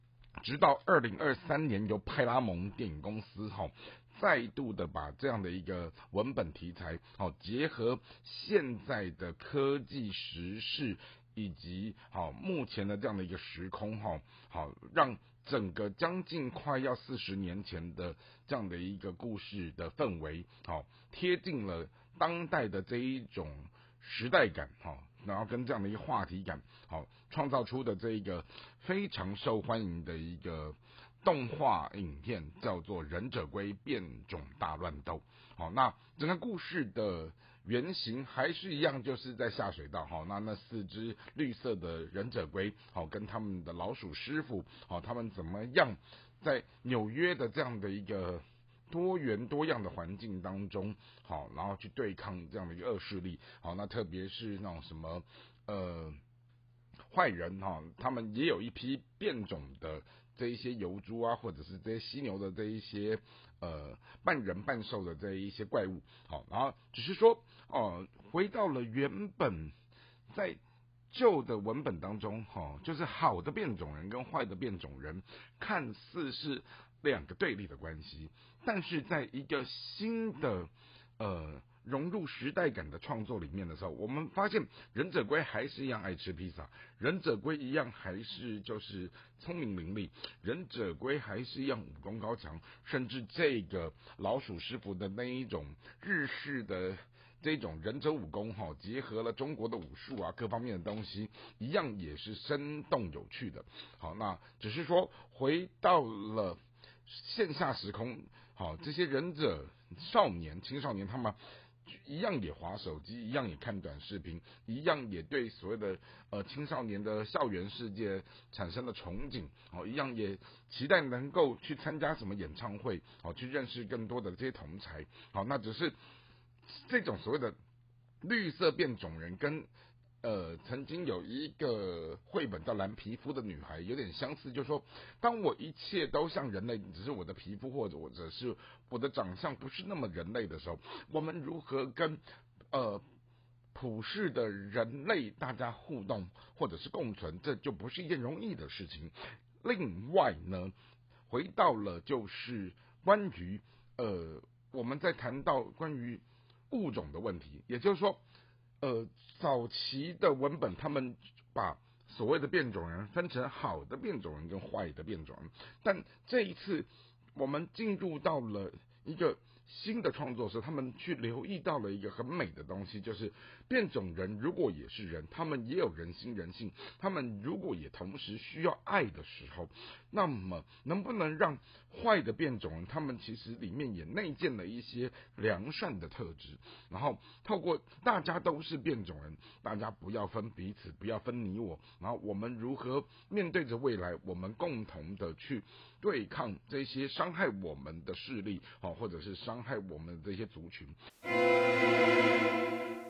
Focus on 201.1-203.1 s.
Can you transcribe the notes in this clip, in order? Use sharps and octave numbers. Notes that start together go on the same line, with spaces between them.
A#2 C4 E4 F4 B4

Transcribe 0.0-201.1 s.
直到二零二三年由派拉蒙电影公司哈再度的把这样的一个文本题材好结合现在的科技时事。以及好目前的这样的一个时空哈，好让整个将近快要四十年前的这样的一个故事的氛围，好贴近了当代的这一种时代感哈，然后跟这样的一个话题感，好创造出的这一个非常受欢迎的一个动画影片，叫做《忍者龟变种大乱斗》。好，那整个故事的。原型还是一样，就是在下水道好。那那四只绿色的忍者龟，好跟他们的老鼠师傅，好他们怎么样在纽约的这样的一个多元多样的环境当中，好然后去对抗这样的一个恶势力。好，那特别是那种什么呃坏人哈，他们也有一批变种的。这一些油猪啊，或者是这些犀牛的这一些呃半人半兽的这一些怪物，好，然后只是说哦，回到了原本在旧的文本当中，哈，就是好的变种人跟坏的变种人看似是两个对立的关系，但是在一个新的呃。融入时代感的创作里面的时候，我们发现忍者龟还是一样爱吃披萨，忍者龟一样还是就是聪明伶俐，忍者龟还是一样武功高强，甚至这个老鼠师傅的那一种日式的这种忍者武功哈，结合了中国的武术啊各方面的东西，一样也是生动有趣的。好，那只是说回到了线下时空，好，这些忍者少年、青少年他们。一样也划手机，一样也看短视频，一样也对所谓的呃青少年的校园世界产生了憧憬，哦，一样也期待能够去参加什么演唱会，哦，去认识更多的这些同才，好，那只是这种所谓的绿色变种人跟。呃，曾经有一个绘本叫《蓝皮肤的女孩》，有点相似，就是说，当我一切都像人类，只是我的皮肤或者或者是我的长相不是那么人类的时候，我们如何跟呃普世的人类大家互动或者是共存，这就不是一件容易的事情。另外呢，回到了就是关于呃，我们在谈到关于物种的问题，也就是说。呃，早期的文本，他们把所谓的变种人分成好的变种人跟坏的变种人，但这一次我们进入到了一个。新的创作时，他们去留意到了一个很美的东西，就是变种人如果也是人，他们也有人心人性，他们如果也同时需要爱的时候，那么能不能让坏的变种人，他们其实里面也内建了一些良善的特质，然后透过大家都是变种人，大家不要分彼此，不要分你我，然后我们如何面对着未来，我们共同的去对抗这些伤害我们的势力，好，或者是伤。害我们这些族群，